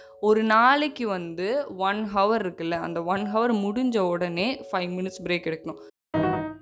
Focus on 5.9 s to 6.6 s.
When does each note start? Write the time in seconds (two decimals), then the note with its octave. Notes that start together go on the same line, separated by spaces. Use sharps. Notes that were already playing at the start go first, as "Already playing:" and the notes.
6.14 A1 G2 D#3 D#4
6.23 F#4
6.33 D#4